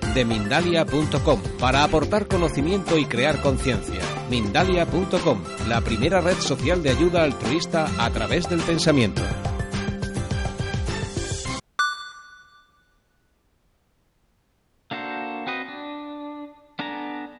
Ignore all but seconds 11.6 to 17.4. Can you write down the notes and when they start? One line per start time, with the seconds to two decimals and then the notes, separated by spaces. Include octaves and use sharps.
11.79 D6 F#6
14.91 A#3 D4 F#4 A4 C5
15.47 C4 F#4 B4 D#5
15.68 D4
16.79 B3 D4 A4 G#5 A#5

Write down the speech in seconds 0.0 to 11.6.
de mindalia.com, para aportar conocimiento y crear conciencia. Mindalia.com, la primera red social de ayuda altruista a través del pensamiento.